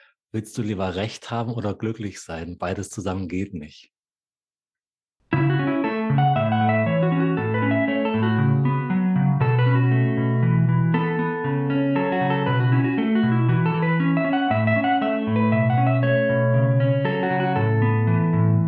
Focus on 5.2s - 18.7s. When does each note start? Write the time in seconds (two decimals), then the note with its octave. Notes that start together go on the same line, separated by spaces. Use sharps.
5.33 C#3 E4
5.50 F#4
5.59 C#4
5.67 E4
5.84 A3 A4
6.10 C#3
6.18 F#5
6.36 A2 E5
6.52 F#5
6.61 A3
6.69 E5
6.86 E3 C#5
7.03 F#4
7.12 C#4
7.20 F#4
7.37 A2 A4
7.54 B4
7.62 C#4
7.71 E5
7.88 A3 C#5
8.05 A4
8.14 A2
8.23 F#4
8.38 C#3
8.65 B3
8.90 F#3
9.16 C#3
9.40 B2 A4
9.59 B4
9.66 C#4
9.75 F#4
9.91 A3
10.17 B2
10.43 E3
10.69 E3
10.94 B3 A4
11.19 B3
11.44 C#3
11.70 C#4
11.95 F#3 A4
12.12 F#4
12.21 C#3
12.30 A4
12.46 B2 B4
12.60 F#4
12.72 C#4 E4
12.84 F#4
12.98 A3 A4
13.15 F#4
13.23 B2
13.32 E4
13.49 E3 F#4
13.66 A4
13.74 E3
13.82 B4
14.00 C#4
14.17 E5
14.25 C#4
14.33 F#5
14.50 A2 E5
14.67 E5
14.76 C#4
14.84 F#5
15.01 A3 E5
15.27 A2
15.36 B4
15.52 B2 E5
15.70 F#5
15.78 C#4
15.87 E5
16.03 A3 C#5
16.29 B2
16.54 C#3
16.80 C#4
17.05 F#3 A4
17.23 F#4
17.30 C#3
17.40 F#4
17.56 A2 A4
17.82 B3
18.07 E3
18.33 A2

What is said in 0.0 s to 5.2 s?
willst du lieber Recht haben oder glücklich sein? Beides zusammen geht nicht.